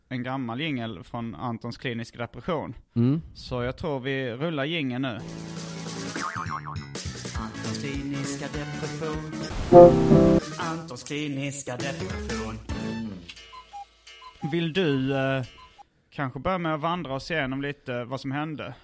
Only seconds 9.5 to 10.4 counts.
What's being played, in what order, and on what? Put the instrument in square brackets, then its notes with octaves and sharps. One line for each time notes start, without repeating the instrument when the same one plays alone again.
[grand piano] C3 E3 A#3 [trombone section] F3
[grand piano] G2 E3 G3 C4 E4